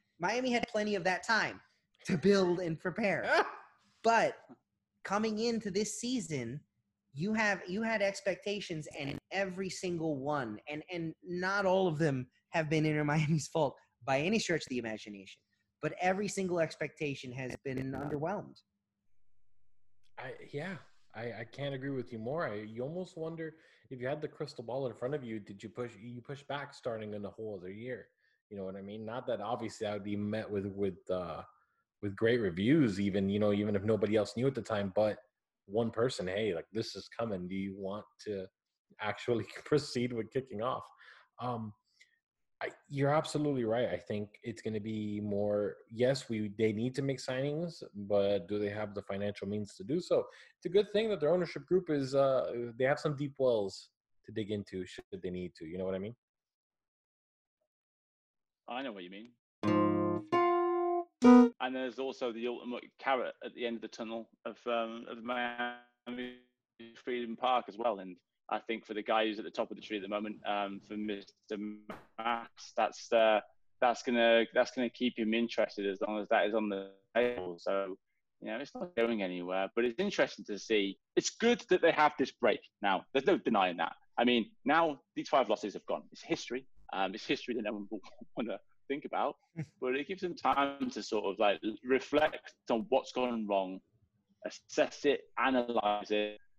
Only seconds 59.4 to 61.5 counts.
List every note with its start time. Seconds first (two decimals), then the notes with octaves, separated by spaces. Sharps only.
59.63 G#2 F3
60.32 F4 F5 F#5
61.24 B3 A#4